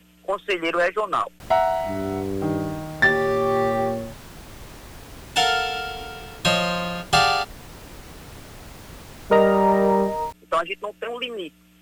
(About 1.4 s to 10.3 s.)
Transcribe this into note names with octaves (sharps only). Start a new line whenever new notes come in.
E5 F#5 A#5
G2
D#3
A#2 G4 C#5 A6
A4 A#4 F5 F#5 A5
F3 C5 C#5 D#5
G4 G#4 D5 F5 F#5 A5
G3 A#4 D#5 A#5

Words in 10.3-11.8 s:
Então, a gente não tem um limite.